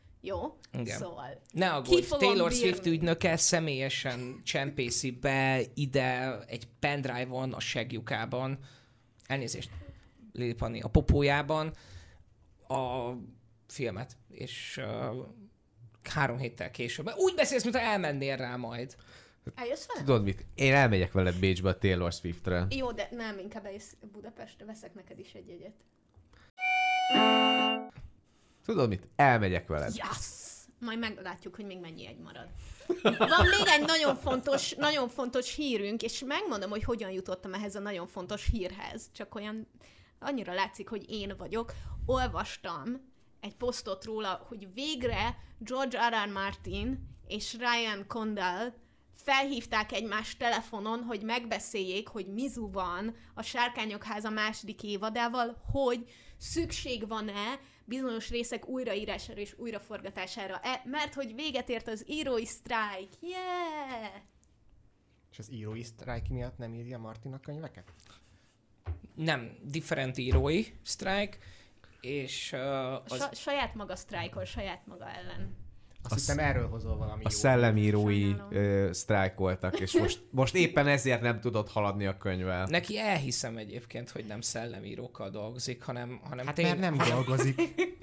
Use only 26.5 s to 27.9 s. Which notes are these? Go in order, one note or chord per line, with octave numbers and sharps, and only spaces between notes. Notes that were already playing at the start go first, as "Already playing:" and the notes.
F#5 D7
A3 C4 F7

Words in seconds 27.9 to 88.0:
Tudod mit? Elmegyek veled. Yes! Majd meglátjuk, hogy még mennyi egy marad. Van még egy nagyon fontos, nagyon fontos hírünk, és megmondom, hogy hogyan jutottam ehhez a nagyon fontos hírhez. Csak olyan annyira látszik, hogy én vagyok. Olvastam egy posztot róla, hogy végre George R. R. Martin és Ryan Condal felhívták egymást telefonon, hogy megbeszéljék, hogy mizu van a Sárkányok háza második évadával, hogy szükség van-e bizonyos részek újraírására és újraforgatására, e, mert hogy véget ért az írói sztrájk. Yeah! És az írói sztrájk miatt nem írja Martin a könyveket? Nem, different írói strike, és uh, az... Sa- saját maga sztrájkol, saját maga ellen. Azt hittem erről hozol valami A jó. szellemírói ö, sztrájkoltak, és most, most éppen ezért nem tudott haladni a könyvvel. Neki elhiszem egyébként, hogy nem szellemírókkal dolgozik, hanem, hanem Hát tény- mert nem dolgozik.